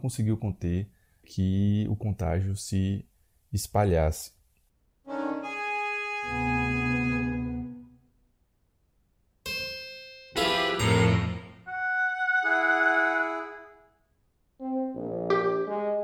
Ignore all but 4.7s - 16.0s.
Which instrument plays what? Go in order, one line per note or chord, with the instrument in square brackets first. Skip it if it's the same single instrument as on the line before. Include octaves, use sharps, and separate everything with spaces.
[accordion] D3 D#3 C#4
G#4 G#5
[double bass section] D2 C3 B3
[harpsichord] C5
[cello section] F3 G4 [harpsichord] E4 F4 G#4 [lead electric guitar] B4
[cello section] F2 A#4 [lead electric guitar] A2 [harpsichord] A#5
[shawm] F#5
[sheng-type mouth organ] E4 G#4
[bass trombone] C4
A#1
[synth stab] G4
[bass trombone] G#3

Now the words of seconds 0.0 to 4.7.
conseguiu conter que o contágio se espalhasse.